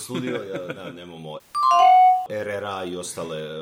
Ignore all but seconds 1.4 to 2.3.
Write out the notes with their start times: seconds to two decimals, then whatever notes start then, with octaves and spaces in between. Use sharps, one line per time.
1.55 D6
1.63 C6
1.71 F5
1.79 F#5